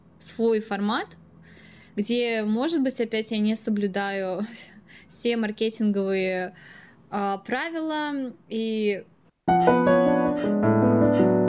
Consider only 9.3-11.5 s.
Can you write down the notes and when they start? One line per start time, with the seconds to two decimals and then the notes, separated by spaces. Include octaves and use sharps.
9.48 F3 F#5
9.67 B3 B4
9.86 F3 C#5
10.06 D4
10.25 D4
10.44 G#3
10.63 A2
10.82 B3
11.01 D4
11.19 F#3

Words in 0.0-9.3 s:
свой формат, где, может быть, опять я не соблюдаю все маркетинговые э, правила, и